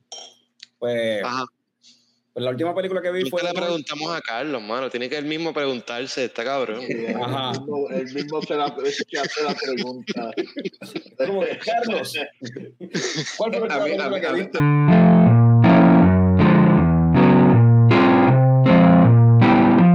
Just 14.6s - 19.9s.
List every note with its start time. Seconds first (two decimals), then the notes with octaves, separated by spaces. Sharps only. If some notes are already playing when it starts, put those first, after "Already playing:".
Already playing: D3
14.88 F3 A3
15.26 A#2
15.64 F3 A#3 C#4 E4
16.02 F#2
16.39 D3 F3 G#3
16.77 E2
17.14 C#3 F#3 B3
17.53 A#2
17.91 G3 C4 F4 G#4
18.28 C3
18.66 F3 G#3 C4
19.04 A#2
19.42 G3 B3 E4 G4
19.78 F3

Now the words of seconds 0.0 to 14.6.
Pues, Ajá. pues la última película que vi fue. le preguntamos a Carlos, mano. Tiene que él mismo preguntarse, está cabrón. Él Ajá. mismo- Él mismo se la, que hace la pregunta. Como que, Carlos, ¿cuál fue la A mí, última a, mí, película que a, mí, viste?